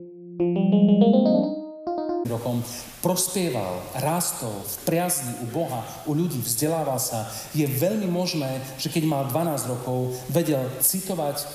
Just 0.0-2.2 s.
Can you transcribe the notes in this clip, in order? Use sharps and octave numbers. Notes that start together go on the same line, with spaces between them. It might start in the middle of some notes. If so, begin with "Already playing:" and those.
Already playing: F3
F3
G3
G#3
G#3
A#3
C4
D#4
D4
D#4
F4
D#4
F4